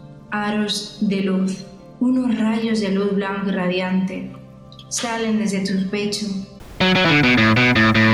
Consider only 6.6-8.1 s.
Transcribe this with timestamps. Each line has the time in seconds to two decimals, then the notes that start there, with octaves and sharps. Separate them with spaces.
6.81 F#3
6.96 F#3
7.05 E3
7.09 D3
7.23 B2
7.38 A2
7.57 B2
7.76 A2
7.95 A2